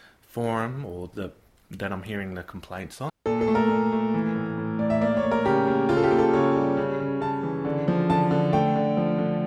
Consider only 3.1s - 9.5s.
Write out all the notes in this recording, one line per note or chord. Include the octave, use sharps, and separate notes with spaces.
A#2 A4
A4
A3
A#4
A#2
A3
E3
A2
A2
A2 D5
E5
A#3 D5
C#5
A#3
A#4
C#3 G4
A#3
C#3 F4
A4
G4
A#3
A4
C#3 C#5
G3
C#3
C#3
C#3 A5
E3
D3
F3
D3 A5
D3
A3 G5
D3
F3
D3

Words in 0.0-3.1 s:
forum or the that I'm hearing the complaints on.